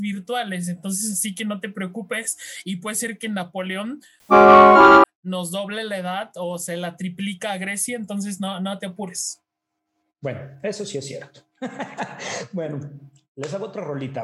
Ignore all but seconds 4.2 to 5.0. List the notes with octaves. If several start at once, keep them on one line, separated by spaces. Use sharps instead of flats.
G#3 C#4 F#4 D6
D6
C#6
C#4 E4 G4 F6